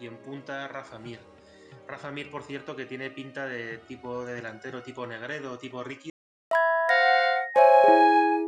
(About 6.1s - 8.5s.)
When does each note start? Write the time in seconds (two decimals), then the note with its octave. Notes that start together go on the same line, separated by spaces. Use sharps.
6.51 E5 B5 G#6
6.89 C5 F5 F#5 A#6
7.56 C5 C#5 E5 G#5
7.84 E4 G#4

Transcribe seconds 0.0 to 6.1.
Y en punta Rafa Mir. Rafa Mir, por cierto, que tiene pinta de tipo de delantero, tipo Negredo, tipo Ricky,